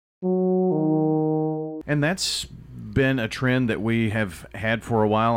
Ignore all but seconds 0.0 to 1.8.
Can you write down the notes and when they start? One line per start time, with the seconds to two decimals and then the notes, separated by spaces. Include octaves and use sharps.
0.23 F#3
0.72 D#3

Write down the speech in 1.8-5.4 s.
And that's been a trend that we have had for a while.